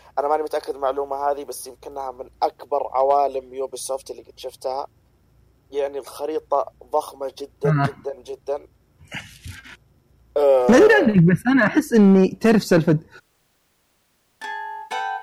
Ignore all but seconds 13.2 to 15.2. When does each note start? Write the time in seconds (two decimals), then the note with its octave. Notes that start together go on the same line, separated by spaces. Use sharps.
14.41 G#4 A5
14.91 A4 B4 F#5 G5